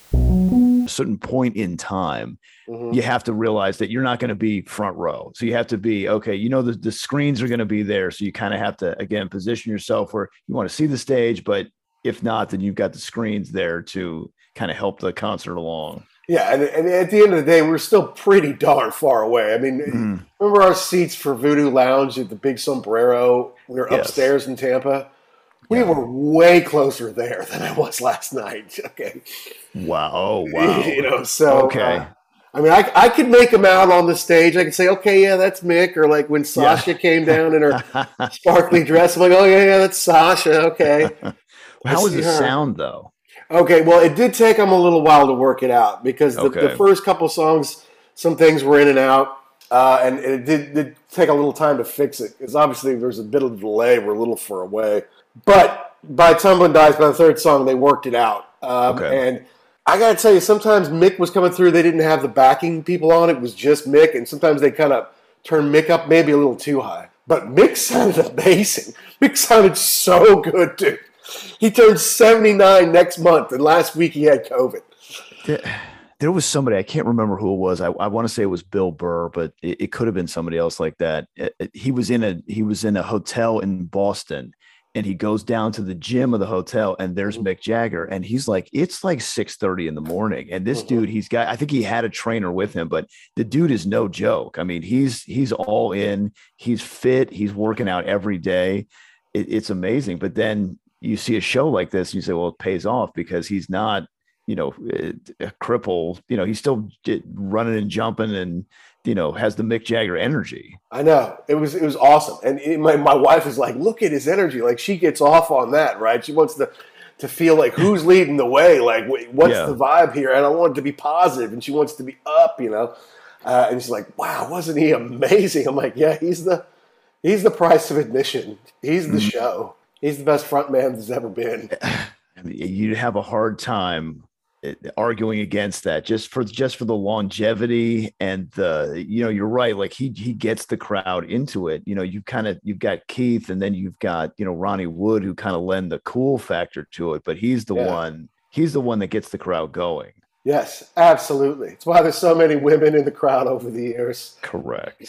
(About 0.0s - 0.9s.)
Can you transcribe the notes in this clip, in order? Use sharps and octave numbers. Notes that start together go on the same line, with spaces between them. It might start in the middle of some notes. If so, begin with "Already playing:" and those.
B1
F#3
B3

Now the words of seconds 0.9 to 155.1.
certain point in time, Mhm. you have to realize that you're not going to be front row. So you have to be okay. You know the, the screens are going to be there, so you kind of have to again position yourself where you want to see the stage, but if not, then you've got the screens there to kind of help the concert along. Yeah, and, and at the end of the day, we're still pretty darn far away. I mean, Mm. remember our seats for Voodoo Lounge at the Big Sombrero? We were Yes. upstairs in Tampa. We were way closer there than I was last night. Okay, Wow! Oh wow! you know, so Okay. uh, I mean, I, I could make them out on the stage. I could say, okay, yeah, that's Mick. Or like when Sasha came down in her sparkly dress, I'm like, oh yeah, yeah, that's Sasha. Okay. How was the her. sound though? Okay, well, it did take them a little while to work it out because the, Okay. the first couple songs, some things were in and out, uh, and it did, did take a little time to fix it because obviously there's a bit of delay. We're a little far away, but by Tumbling Dice, by the third song, they worked it out. Um, Okay. And I got to tell you, sometimes Mick was coming through. They didn't have the backing people on; it was just Mick, and sometimes they kind of turned Mick up maybe a little too high. But Mick sounded amazing. Mick sounded so good, dude. He turned 79 next month, and last week he had COVID. There, was somebody I can't remember who it was. I, I want to say it was Bill Burr, but it, it could have been somebody else like that. It- it- he was in a he was in a hotel in Boston, and he goes down to the gym of the hotel, and there's Mick Jagger, and he's like, it's like six thirty in the morning, and this Mhm. dude, he's got I think he had a trainer with him, but the dude is no joke. I mean, he's he's all in. He's fit. He's working out every day. It, it's amazing. But then you see a show like this, and you say, well, it pays off because he's not you know, a cripple, you know, he's still running and jumping and, you know, has the Mick Jagger energy. I know it was it was awesome, and it, my my wife is like, look at his energy. Like she gets off on that, right? She wants to to feel like who's leading the way. Like what's Yeah. the vibe here? And I want it to be positive, and she wants to be up, you know. Uh, and she's like, wow, wasn't he amazing? I'm like, yeah, he's the he's the price of admission. He's the show. He's the best front man there's ever been. I mean, you'd have a hard time eh, arguing against that just for just for the longevity and the you know you're right like he he gets the crowd into it you know you kind of you've got keith and then you've got you know ronnie wood who kind of lend the cool factor to it but he's the Yeah. one he's the one that gets the crowd going Yes, absolutely. It's why there's so many women in the crowd over the years. correct